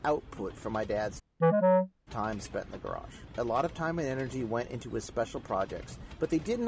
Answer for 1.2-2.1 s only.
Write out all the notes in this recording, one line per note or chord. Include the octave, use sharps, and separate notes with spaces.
E3
G#3
F#3